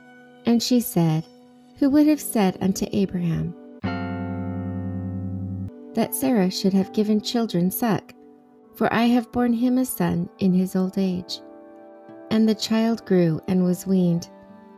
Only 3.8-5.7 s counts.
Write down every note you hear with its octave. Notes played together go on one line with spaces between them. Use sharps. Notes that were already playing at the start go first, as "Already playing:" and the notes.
G2 F#3 C4 A4 F5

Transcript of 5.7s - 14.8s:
that Sarah should have given children suck? For I have borne him a son in his old age. And the child grew and was weaned.